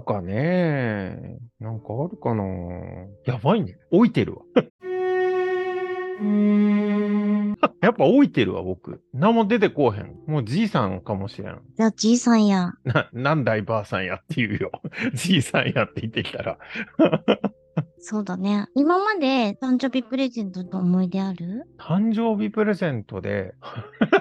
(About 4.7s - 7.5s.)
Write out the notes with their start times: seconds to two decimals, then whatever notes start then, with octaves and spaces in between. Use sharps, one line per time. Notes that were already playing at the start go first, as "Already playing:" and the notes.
4.83 F#4
6.18 G#3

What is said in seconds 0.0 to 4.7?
他ね、なんかあるかなやばいね。置いてるわ。